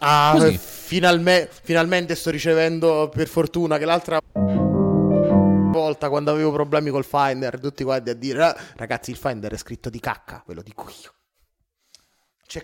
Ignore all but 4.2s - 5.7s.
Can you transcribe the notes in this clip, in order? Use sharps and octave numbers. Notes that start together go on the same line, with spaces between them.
G2 D#5
G#1
G3
D#3
F3 D5
G2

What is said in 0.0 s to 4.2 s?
Ah, finalme, finalmente sto ricevendo per fortuna che l'altra